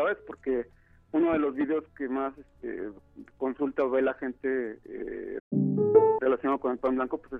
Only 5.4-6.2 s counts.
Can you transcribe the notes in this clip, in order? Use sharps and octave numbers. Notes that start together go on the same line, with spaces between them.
D3 G3 C4
A2 G#4
A4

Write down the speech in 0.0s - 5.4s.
vez porque uno de los videos que más este, consulta o ve la gente eh,